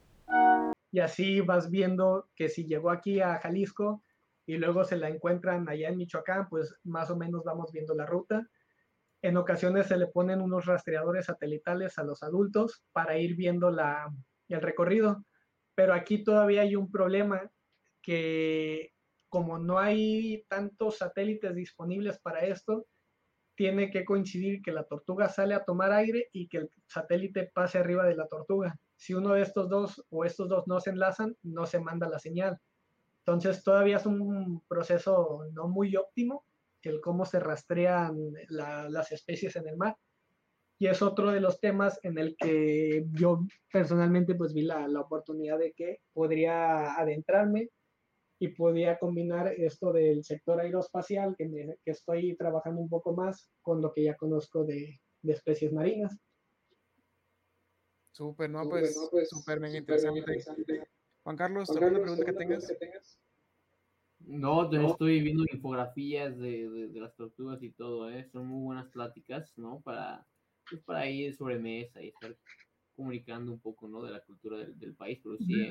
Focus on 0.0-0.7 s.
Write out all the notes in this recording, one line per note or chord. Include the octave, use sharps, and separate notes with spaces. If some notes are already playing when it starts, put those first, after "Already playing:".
A#3 D#4 F#4 F#5